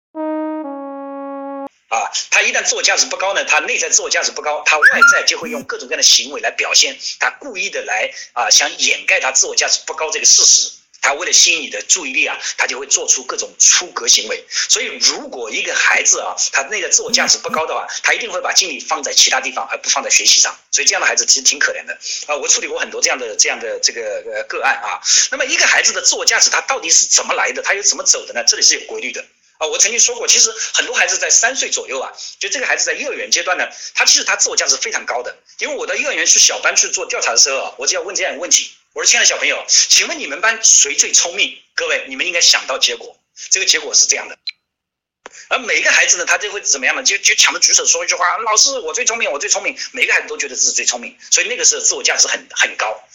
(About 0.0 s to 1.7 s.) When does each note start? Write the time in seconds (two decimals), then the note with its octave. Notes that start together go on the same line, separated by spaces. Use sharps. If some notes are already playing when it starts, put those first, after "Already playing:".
0.16 D#4
0.64 C#4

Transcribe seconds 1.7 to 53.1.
啊。他一旦自我价值不高呢，他内在自我价值不高，他外在就会用各种各样的行为来表现，他故意的来啊想掩盖他自我价值不高这个事实。他为了吸引你的注意力啊，他就会做出各种出格行为。所以，如果一个孩子啊，他内在自我价值不高的话，他一定会把精力放在其他地方，而不放在学习上。所以，这样的孩子其实挺可怜的啊。我处理过很多这样的这样的这个呃个案啊。那么，一个孩子的自我价值他到底是怎么来的？他又怎么走的呢？这里是有规律的啊。我曾经说过，其实很多孩子在三岁左右啊，就这个孩子在幼儿园阶段呢，他其实他自我价值非常高的。因为我到幼儿园去小班去做调查的时候啊，我就要问这样一个问题。我说：“亲爱的小朋友，请问你们班谁最聪明？各位，你们应该想到结果，这个结果是这样的。”而每个孩子呢，他就会怎么样呢？就就抢着举手说一句话：“老师，我最聪明，我最聪明。”每个孩子都觉得自己最聪明，所以那个时候自我价值很很高。